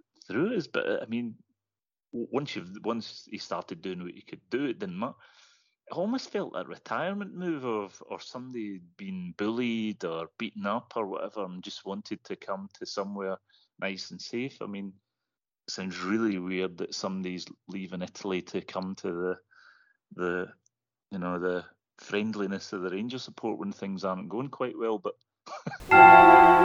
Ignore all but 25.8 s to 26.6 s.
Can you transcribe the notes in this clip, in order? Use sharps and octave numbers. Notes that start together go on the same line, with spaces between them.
F3 E4 F#4 G5 A5 F6 C7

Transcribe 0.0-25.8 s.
through is. But I mean, once you've once he started doing what he could do, it didn't matter. It almost felt like a retirement move of or somebody being bullied or beaten up or whatever, and just wanted to come to somewhere nice and safe. I mean, it sounds really weird that somebody's leaving Italy to come to the the you know the friendliness of the Ranger support when things aren't going quite well, but